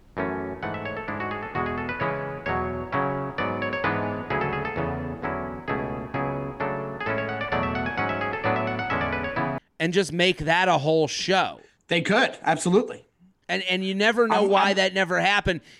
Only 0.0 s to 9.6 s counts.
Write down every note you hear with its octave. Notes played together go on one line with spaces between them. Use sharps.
F#2 E3 A3 C#4
G#2 E3 A3 F#5
E5
C#5
A4
G#2 G#3 D4 E4
F#4
G#4
A4
E2 B2 G#3 F#4
G#4
A4
B4
C#3 E3 G#3 C#4 E4 C#5
E2 B2 F#3 C#5
C#3 F#3 C#4 E4
G#2 F#3 B3 D5
C#5
C#5
G#2 E3 G#3 B3 D4 B4
D2 C#3 F#3 C#4 E4 G#4
A4
G#4
A4
E2 C#3 E3 B3
E2 D3 F#3 C#4 E4
C#2 B2 A3 E4 G#4
C#2 C#3 F#3 B3 E4 G#4
C#3 F#3 A3 D4 A4
G#4
A2 G#3 C#4 E4 A4
C#5
F#5
D5
E2 B2 F#3 A3 D5
E5
F#5
G#5
G#2 F#3 C#4 F#5
E5
G#4
A4
A2 F#3 B3 D4 D5
E5
F#5
F#5
E2 D3 G#3 C#4 E4 E5
D5
B4
C#5
C#3 E3 B3 E4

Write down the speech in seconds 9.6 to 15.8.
and just make that a whole show. They could absolutely. And and you never know I'm- why I'm- that never happened.